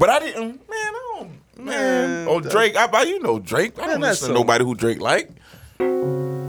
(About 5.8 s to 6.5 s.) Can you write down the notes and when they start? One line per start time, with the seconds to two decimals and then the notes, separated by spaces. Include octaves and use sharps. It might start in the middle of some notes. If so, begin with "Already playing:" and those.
Already playing: C4 F#4
6.02 C#3